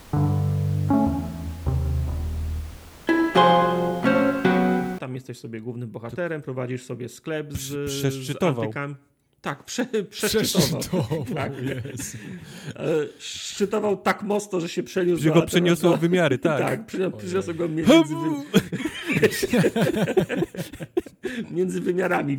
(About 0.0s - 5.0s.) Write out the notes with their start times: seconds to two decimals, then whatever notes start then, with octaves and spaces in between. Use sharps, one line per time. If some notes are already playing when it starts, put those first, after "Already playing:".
0.13 G2 D3
0.90 A3 C#4
1.06 E2
1.66 D#2 C3
2.08 D#1
3.09 E4
3.35 C2 F3 F#4 G#4 C5 C6
4.03 B2 A3 C#4 C5
4.45 C#3 F#3 B3 F#4 G4